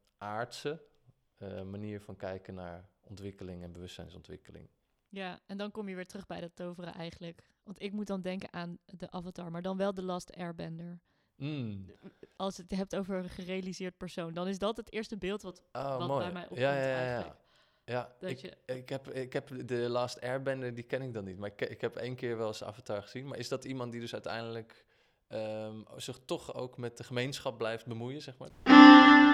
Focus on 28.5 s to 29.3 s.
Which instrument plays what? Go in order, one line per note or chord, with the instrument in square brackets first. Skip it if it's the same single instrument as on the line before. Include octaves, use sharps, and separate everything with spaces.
[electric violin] C4 D4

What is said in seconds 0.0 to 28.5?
aardse eh, manier van kijken naar ontwikkeling en bewustzijnsontwikkeling. Ja, en dan kom je weer terug bij dat toveren eigenlijk. Want ik moet dan denken aan de Avatar, maar dan wel de Last Airbender. Mm. Als je het hebt over een gerealiseerd persoon, dan is dat het eerste beeld wat, Oh, wat bij mij opkomt ja, ja, ja, ja. eigenlijk. Ja, Dat ik, je- ik, heb, ik heb de Last Airbender, die ken ik dan niet. Maar ik, ik heb één keer wel eens Avatar gezien. Maar is dat iemand die dus uiteindelijk ehm, zich toch ook met de gemeenschap blijft bemoeien, zeg maar?